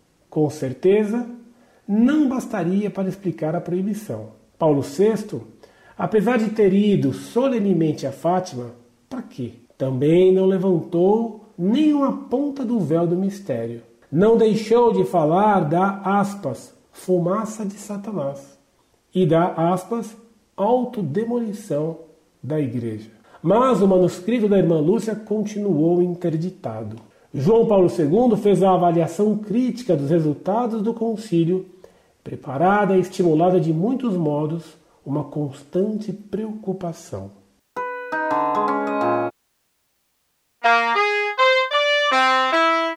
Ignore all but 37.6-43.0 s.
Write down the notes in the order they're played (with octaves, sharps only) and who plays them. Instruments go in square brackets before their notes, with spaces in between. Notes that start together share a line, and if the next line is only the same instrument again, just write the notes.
[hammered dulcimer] B4
D#4
D3
G#3
C#4
D#5
A#2
[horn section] A#3
G#4
C5
D5
C4
E4